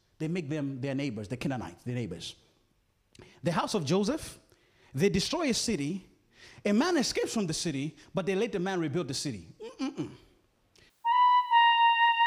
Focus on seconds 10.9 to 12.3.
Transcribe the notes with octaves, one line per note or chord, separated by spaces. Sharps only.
A#5
B5
A#5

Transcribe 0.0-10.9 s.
They make them their neighbors, the Canaanites, their neighbors. The house of Joseph, they destroy a city. A man escapes from the city, but they let the man rebuild the city. Mm-mm-mm.